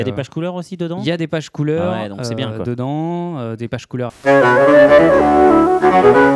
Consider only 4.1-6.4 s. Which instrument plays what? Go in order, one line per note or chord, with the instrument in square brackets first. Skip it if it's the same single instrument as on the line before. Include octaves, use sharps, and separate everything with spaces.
[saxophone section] C#3 [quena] C#5
[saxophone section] B2 [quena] B4
[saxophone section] C#3 [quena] C#5
[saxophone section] D3
[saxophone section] C#3 [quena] D5
[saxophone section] D2 D3 [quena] D5
[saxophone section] E2 E3 [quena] E5
[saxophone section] D2 D3 [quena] C#5
[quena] F#4
E4
F#4
[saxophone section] D2 D3 [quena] F#4
[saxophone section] F#2 F#3 [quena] F#4
[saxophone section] B2 [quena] G#4
[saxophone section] C#3 [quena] B4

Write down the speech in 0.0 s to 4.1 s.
a des pages couleurs aussi dedans? Il y a des pages couleurs Ah ouais, donc c'est bien, quoi. dedans, des pages couleurs